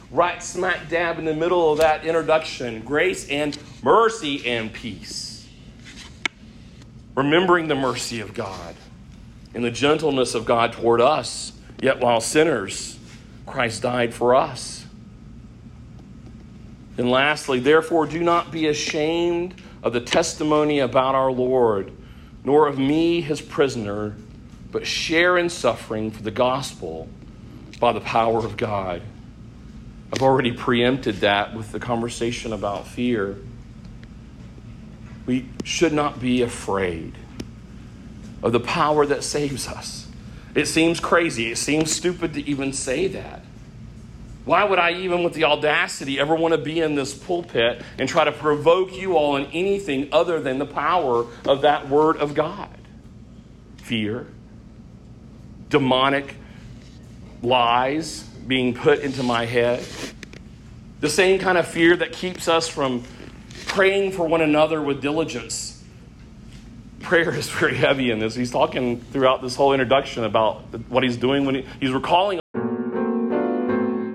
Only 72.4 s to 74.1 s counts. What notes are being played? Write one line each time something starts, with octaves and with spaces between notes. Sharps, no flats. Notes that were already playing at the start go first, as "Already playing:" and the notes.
A#2 F#3 A3 B3
F#3 A3 A#3 C4
F#3 A3 B3 D4 F4
A2 F#3 A3 C4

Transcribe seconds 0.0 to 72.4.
right smack dab in the middle of that introduction grace and mercy and peace. Remembering the mercy of God and the gentleness of God toward us, yet while sinners, Christ died for us. And lastly, therefore, do not be ashamed of the testimony about our Lord, nor of me, his prisoner, but share in suffering for the gospel by the power of God. I've already preempted that with the conversation about fear. We should not be afraid of the power that saves us. It seems crazy. It seems stupid to even say that. Why would I, even with the audacity, ever want to be in this pulpit and try to provoke you all in anything other than the power of that Word of God? Fear, demonic lies, being put into my head. The same kind of fear that keeps us from praying for one another with diligence. Prayer is very heavy in this. He's talking throughout this whole introduction about what he's doing when he, he's recalling